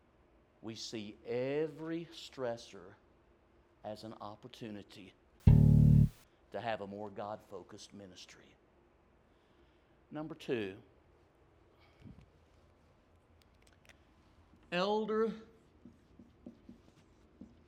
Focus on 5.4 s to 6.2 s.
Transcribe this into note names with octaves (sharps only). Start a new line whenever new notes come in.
D1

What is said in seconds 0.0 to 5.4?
we see every stressor as an opportunity